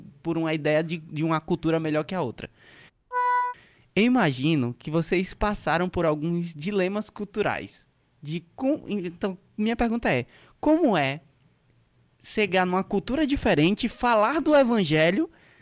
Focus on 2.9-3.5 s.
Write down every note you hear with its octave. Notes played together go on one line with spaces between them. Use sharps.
B4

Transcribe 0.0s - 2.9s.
por uma ideia de, de uma cultura melhor que a outra.